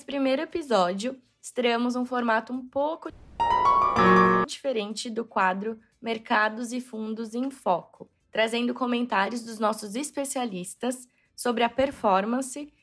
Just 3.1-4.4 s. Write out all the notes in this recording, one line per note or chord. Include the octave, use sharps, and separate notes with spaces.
A#5
B5
C#6
D6
A#2 F#3 D6
C#6
D6